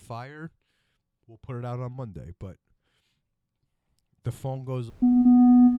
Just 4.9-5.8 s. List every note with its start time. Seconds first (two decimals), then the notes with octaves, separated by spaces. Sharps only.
5.02 B3
5.25 B3